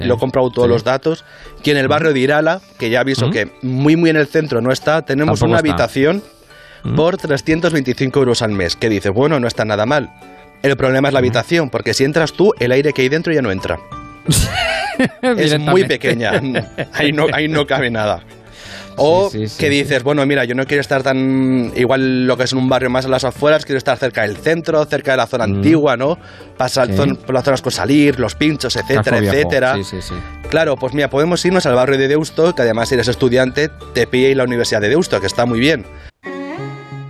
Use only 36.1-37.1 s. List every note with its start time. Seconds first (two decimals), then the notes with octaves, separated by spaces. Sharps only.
36.25 F#3 C#4
36.58 C#3 G#4
36.92 C#3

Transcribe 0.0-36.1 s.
lo he comprado todos Sí. los datos. Que en el barrio de Irala, que ya aviso ¿Mm? que muy muy en el centro no está, tenemos Tampoco una está. habitación ¿Mm? por 325 euros al mes. Que dices, bueno, no está nada mal. El problema ¿Mm? es la habitación, porque si entras tú, el aire que hay dentro ya no entra. es muy pequeña, ahí no, ahí no cabe nada. O Sí, sí, que dices, bueno, mira, yo no quiero estar tan igual lo que es en un barrio más a las afueras, quiero estar cerca del centro, cerca de la zona antigua, ¿no? Pasar Mm. Por las zonas con salir, los pinchos, etcétera, viejo. etcétera. Sí, sí, sí. Claro, pues mira, podemos irnos al barrio de Deusto, que además si eres estudiante, te pilla ahí la Universidad de Deusto, que está muy bien.